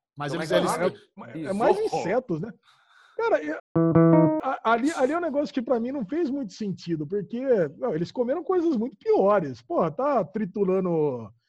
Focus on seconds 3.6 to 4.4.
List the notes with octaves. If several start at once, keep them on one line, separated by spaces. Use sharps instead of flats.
E3
E3
D#4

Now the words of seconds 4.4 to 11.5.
ali, ali é um negócio que para mim não fez muito sentido, porque não, eles comeram coisas muito piores. Porra, tá triturando,